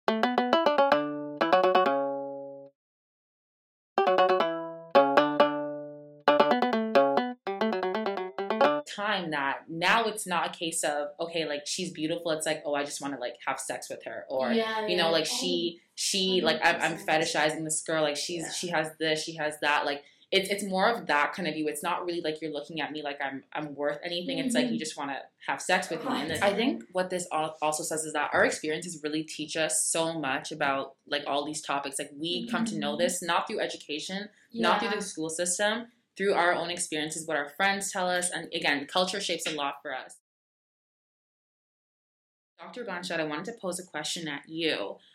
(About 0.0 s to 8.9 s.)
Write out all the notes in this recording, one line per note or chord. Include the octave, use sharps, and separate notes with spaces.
A3
B3
B3
E4
D4
C#4
D3 D4
E3 E4
F#3 F#4
F#3 F#4
F#3 F#4
C#3 C#4
G4
F#3 F#4
F#3 F#4
F#3 F#4
E3 E4
C#3 C#4
D3 D4
D3 D4
D3 D4
D3 D4
B3
B3
A3
C#3 C#4
B3
G3
A3
F#3
F#3
A3
G3
F#3
G3
A3
C#4
D3 D4